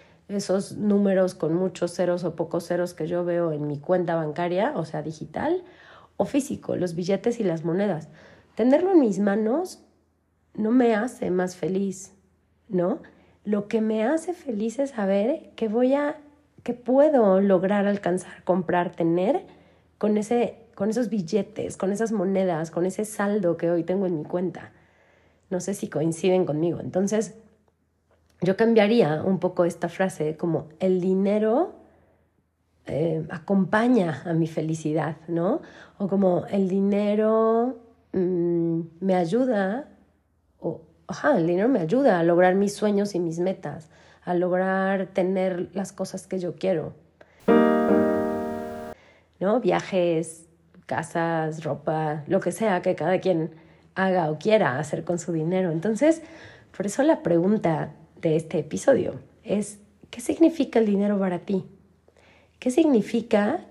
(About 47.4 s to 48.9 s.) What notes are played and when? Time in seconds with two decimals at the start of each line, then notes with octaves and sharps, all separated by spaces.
47.48 G3 A#3 D#4
47.88 G3 A#3 D#4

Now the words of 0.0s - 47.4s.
esos números con muchos ceros o pocos ceros que yo veo en mi cuenta bancaria, o sea, digital, o físico, los billetes y las monedas. Tenerlo en mis manos no me hace más feliz, ¿no? Lo que me hace feliz es saber que voy a, que puedo lograr alcanzar, comprar, tener con ese, con esos billetes, con esas monedas, con ese saldo que hoy tengo en mi cuenta. No sé si coinciden conmigo. Entonces, yo cambiaría un poco esta frase como el dinero eh, acompaña a mi felicidad, ¿no? O como el dinero mm, me ayuda, o, ajá, el dinero me ayuda a lograr mis sueños y mis metas, a lograr tener las cosas que yo quiero,